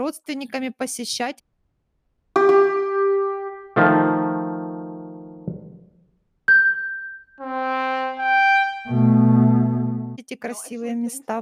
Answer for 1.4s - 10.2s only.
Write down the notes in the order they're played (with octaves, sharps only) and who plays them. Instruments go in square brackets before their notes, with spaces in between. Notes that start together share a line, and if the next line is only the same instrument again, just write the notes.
[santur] G4
G4
[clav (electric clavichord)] D#3 F3 A3
[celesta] G6
[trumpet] C4
G5
[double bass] B2 A3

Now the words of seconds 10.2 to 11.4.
эти красивые места